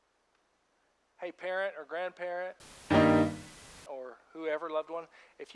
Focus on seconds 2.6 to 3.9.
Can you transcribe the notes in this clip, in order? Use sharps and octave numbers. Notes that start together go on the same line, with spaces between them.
G2 D#3 G3 A#3 D#4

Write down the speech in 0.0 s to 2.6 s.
hey, parent or grandparent